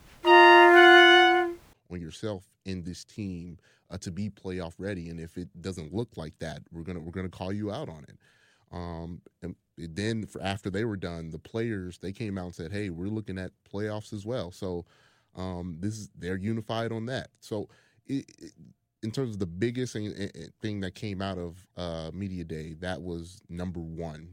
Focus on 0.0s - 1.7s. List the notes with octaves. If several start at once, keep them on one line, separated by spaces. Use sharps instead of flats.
F4 D#5 A#5
F#5